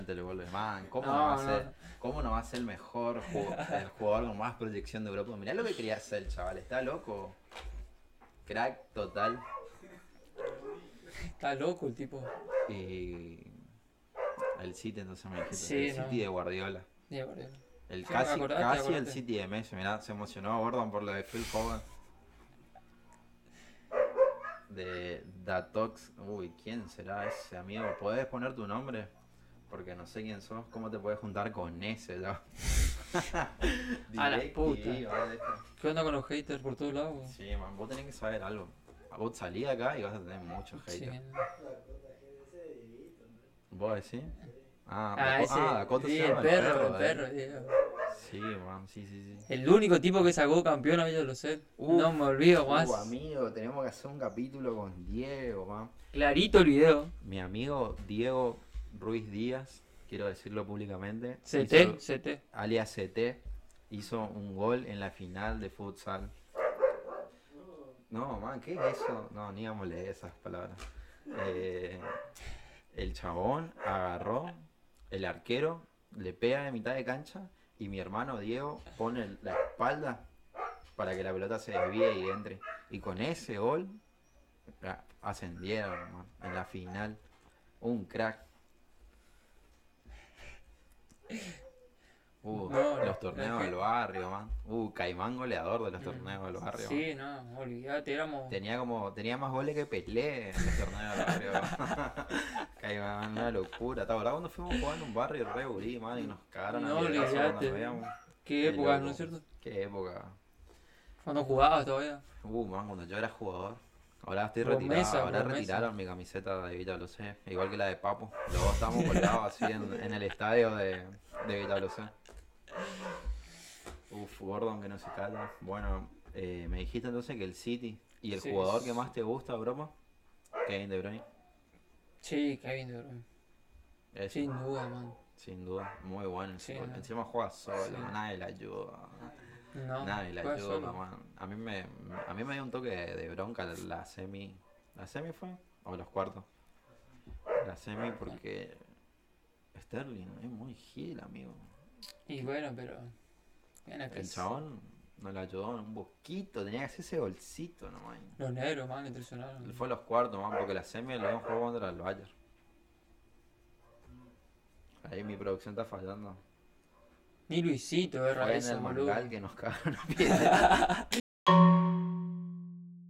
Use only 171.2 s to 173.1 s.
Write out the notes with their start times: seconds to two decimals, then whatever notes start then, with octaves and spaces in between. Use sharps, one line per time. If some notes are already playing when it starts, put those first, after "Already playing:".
171.47 F3 F#4 A#5 C6 C#6